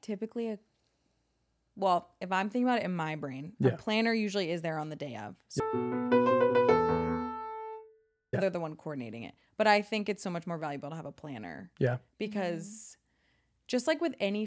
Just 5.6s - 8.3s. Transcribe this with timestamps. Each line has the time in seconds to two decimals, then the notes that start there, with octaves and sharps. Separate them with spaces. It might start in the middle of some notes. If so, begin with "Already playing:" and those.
Already playing: A4
5.73 B2
5.92 B3
6.11 B2 B4
6.26 B2 C5
6.41 B4
6.49 B2
6.55 B4
6.69 E2 A4
6.88 E2
7.07 B3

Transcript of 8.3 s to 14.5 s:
Yeah. they're the one coordinating it. But I think it's so much more valuable to have a planner Yeah. because just like with any